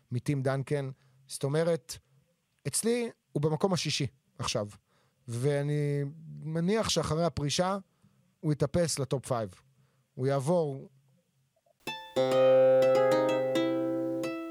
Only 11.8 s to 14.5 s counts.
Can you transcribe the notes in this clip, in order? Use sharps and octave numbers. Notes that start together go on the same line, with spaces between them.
A5
C3
D#5
E5
G#4
D#4
E5
E4
E5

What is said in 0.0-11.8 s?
מטים דנקן. זאת אומרת, אצלי הוא במקום השישי עכשיו. ואני מניח שאחרי הפרישה הוא יטפס ל top five. הוא יעבור